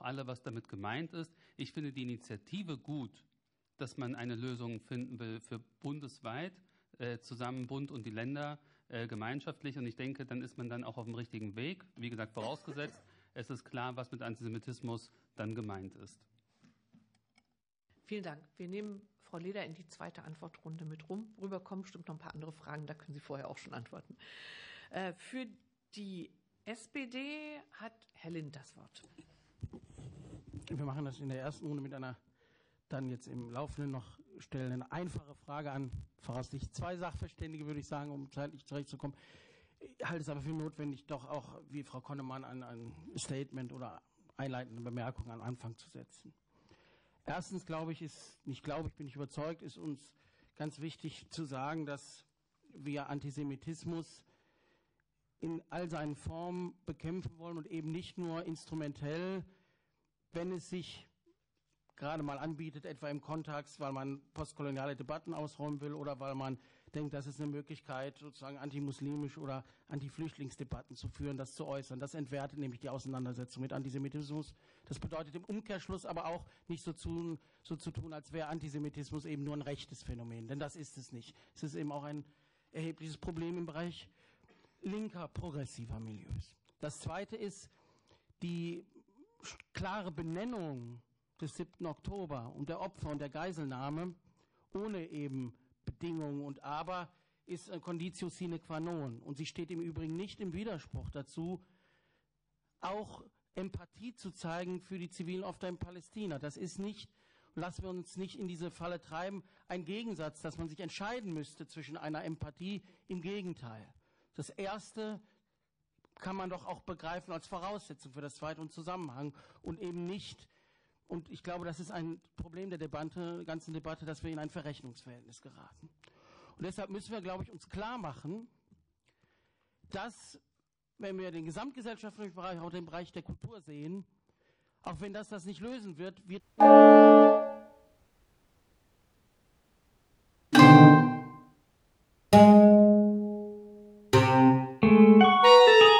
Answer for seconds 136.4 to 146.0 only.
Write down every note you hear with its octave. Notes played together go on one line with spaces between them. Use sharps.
A3 D4 C#5 D#5 G#5
B2 D3 D#3 C5 G5
G#3
C3
G#3 A3
F#5 C#6
B4 A#5
A4
G#4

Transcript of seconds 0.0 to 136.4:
alle, was damit gemeint ist. Ich finde die Initiative gut, dass man eine Lösung finden will für bundesweit, äh, zusammen Bund und die Länder äh, gemeinschaftlich. Und ich denke, dann ist man dann auch auf dem richtigen Weg. Wie gesagt, vorausgesetzt, es ist klar, was mit Antisemitismus dann gemeint ist. Vielen Dank. Wir nehmen Frau Leder in die zweite Antwortrunde mit rum. Rüber kommen bestimmt noch ein paar andere Fragen, da können Sie vorher auch schon antworten. Äh, für die SPD hat Herr Lind das Wort. Wir machen das in der ersten Runde mit einer dann jetzt im Laufenden noch stellen eine einfache Frage an voraussichtlich zwei Sachverständige, würde ich sagen, um zeitlich zurechtzukommen. Ich halte es aber für notwendig, doch auch, wie Frau Konnemann, ein Statement oder einleitende Bemerkung am Anfang zu setzen. Erstens glaube ich, ist, nicht glaube ich, bin ich überzeugt, ist uns ganz wichtig zu sagen, dass wir Antisemitismus in all seinen Formen bekämpfen wollen und eben nicht nur instrumentell, wenn es sich gerade mal anbietet, etwa im Kontext, weil man postkoloniale Debatten ausräumen will oder weil man denkt, das ist eine Möglichkeit, sozusagen antimuslimisch oder antiflüchtlingsdebatten zu führen, das zu äußern. Das entwertet nämlich die Auseinandersetzung mit Antisemitismus. Das bedeutet im Umkehrschluss aber auch nicht so, tun, so zu tun, als wäre Antisemitismus eben nur ein rechtes Phänomen, denn das ist es nicht. Es ist eben auch ein erhebliches Problem im Bereich linker, progressiver Milieus. Das Zweite ist die klare Benennung des 7. Oktober und der Opfer und der Geiselnahme ohne eben Bedingungen und Aber ist ein Conditio sine qua non. Und sie steht im Übrigen nicht im Widerspruch dazu, auch Empathie zu zeigen für die zivilen Opfer in Palästina. Das ist nicht, lassen wir uns nicht in diese Falle treiben, ein Gegensatz, dass man sich entscheiden müsste zwischen einer Empathie. Im Gegenteil. Das Erste kann man doch auch begreifen als Voraussetzung für das Zweite und Zusammenhang und eben nicht und ich glaube, das ist ein Problem der Debatte, ganzen Debatte, dass wir in ein Verrechnungsverhältnis geraten. Und deshalb müssen wir, glaube ich, uns klar machen, dass, wenn wir den gesamtgesellschaftlichen Bereich, auch den Bereich der Kultur sehen, auch wenn das das nicht lösen wird, wir